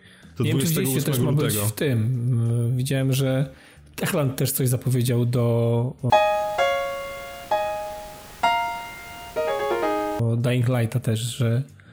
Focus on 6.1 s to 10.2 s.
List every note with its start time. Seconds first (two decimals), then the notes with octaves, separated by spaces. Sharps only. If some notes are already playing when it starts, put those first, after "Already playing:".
6.12 D#5 G#5
6.58 C#5 F5
7.51 D#5 G#5
8.43 F5 A#5
9.36 A#4 D#5
9.47 G#4 C#5
9.59 G#4 C#5
9.70 F4 A#4
9.82 D#4 G#4